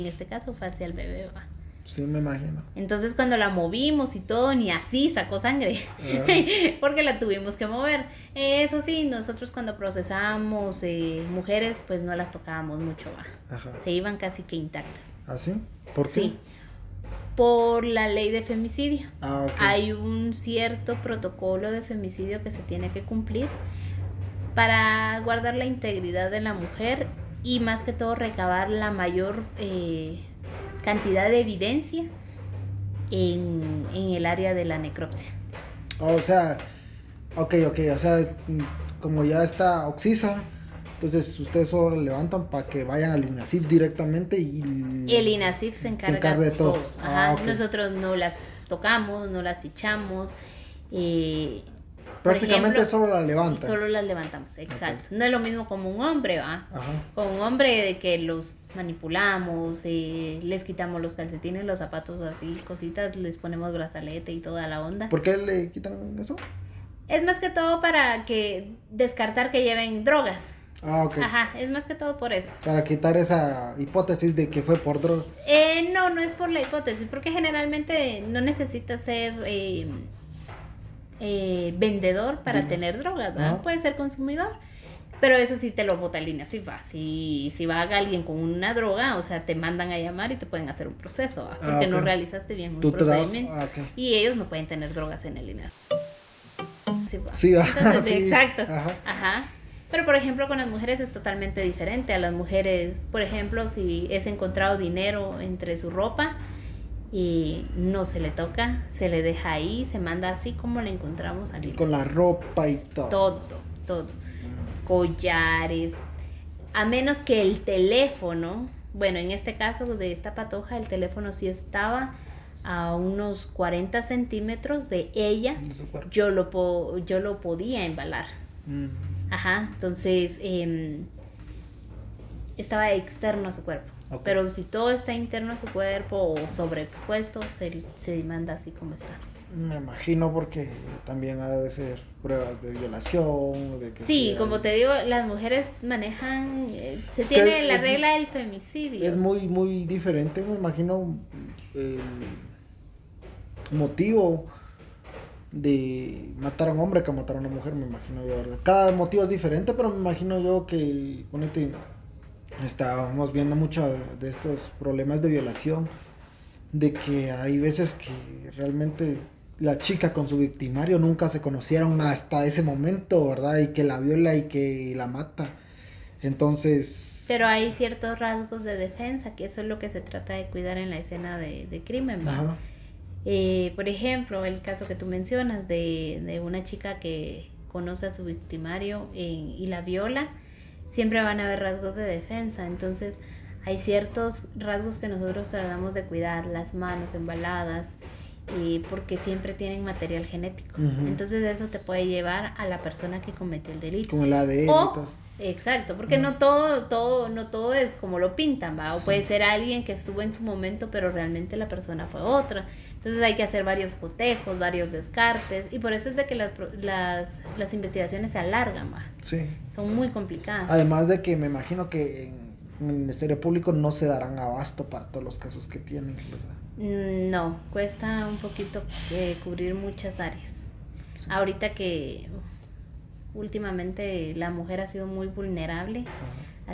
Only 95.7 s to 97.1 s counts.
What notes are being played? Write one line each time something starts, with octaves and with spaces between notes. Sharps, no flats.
D5
G4
G#3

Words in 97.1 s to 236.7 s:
¿sí? Entonces, Sí, exacto. ajá. Ajá. Pero por ejemplo con las mujeres es totalmente diferente. A las mujeres, por ejemplo, si es encontrado dinero entre su ropa y no se le toca, se le deja ahí, se manda así como le encontramos al Con la ropa y todo. todo, todo. Collares. A menos que el teléfono, bueno, en este caso de esta patoja, el teléfono sí estaba a unos 40 centímetros de ella, yo lo, po- yo lo podía embalar. Mm. Ajá, entonces em, estaba externo a su cuerpo. Pero si todo está interno a su cuerpo o sobreexpuesto, se, se manda así como está. Me imagino porque también ha de ser pruebas de violación, de que Sí, sea- como te digo, las mujeres manejan, eh, se Es tiene la es- regla del femicidio. Es muy, muy diferente, me imagino, el motivo de matar a un hombre que matar a una mujer, me imagino yo, ¿verdad? Cada motivo es diferente, pero me imagino yo que, ponete, estábamos viendo mucho de estos problemas de violación, de que hay veces que realmente la chica con su victimario nunca se conocieron hasta ese momento, ¿verdad? Y que la viola y que la mata. Entonces... Pero hay ciertos rasgos de defensa, que eso es lo que se trata de cuidar en la escena de, de crimen. Ajá. Eh, por ejemplo, el caso que tú mencionas de, de una chica que conoce a su victimario eh, y la viola, siempre van a haber rasgos de defensa. Entonces, hay ciertos rasgos que nosotros tratamos de cuidar, las manos embaladas, eh, porque siempre tienen material genético. Entonces, eso te puede llevar a la persona que cometió el delito. Con el ADN y O-. Exacto, porque no todo, todo, no todo es como lo pintan, ¿va? O Sí. puede ser alguien que estuvo en su momento, pero realmente la persona fue otra. Entonces hay que hacer varios cotejos, varios descartes, y por eso es de que las, las, las investigaciones se alargan, ¿va? Sí. Son muy complicadas. Además de que me imagino que en en el Ministerio Público no se darán abasto para todos los casos que tienen, ¿verdad? Mm, No, cuesta un poquito eh, cubrir muchas áreas. Sí. Ahorita que últimamente la mujer ha sido muy vulnerable, Ajá.